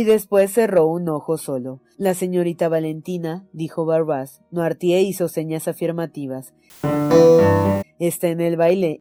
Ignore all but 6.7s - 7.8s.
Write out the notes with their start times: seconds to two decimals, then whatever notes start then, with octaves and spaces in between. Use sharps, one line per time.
6.83 D3
7.10 E3 B3
7.39 G2
7.65 G3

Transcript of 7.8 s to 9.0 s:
Está en el baile.